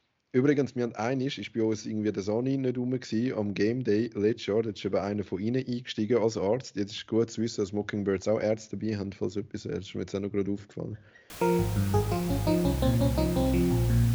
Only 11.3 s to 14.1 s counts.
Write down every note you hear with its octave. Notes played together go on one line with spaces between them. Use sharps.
F3 A#4
G#1
G2
G#1 G#4
F3 F4
G#1 C#4
F3 D#4
C2 C#4
A#2 C4
C2 C#4
F3 D#4
C2 C4
F3
A#1
A#2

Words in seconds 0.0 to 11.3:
übrigens, wir haben einiges, ist bei uns irgendwie der Sani nicht rum gewesen, am Game Day letztes Jahr, da ist eben einer von ihnen eingestiegen als Arzt. Jetzt ist gut zu wissen, dass Mockingbirds auch Ärzte dabei haben, falls etwas, das ist mir jetzt auch noch gerade aufgefallen.